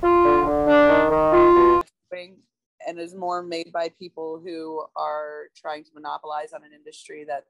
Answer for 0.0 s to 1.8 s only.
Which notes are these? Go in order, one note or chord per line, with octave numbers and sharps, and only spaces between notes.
F4
D3
D3
D4
D#3
D#3
F4
B2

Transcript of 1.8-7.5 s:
tattooing and is more made by people who are trying to monopolize on an industry that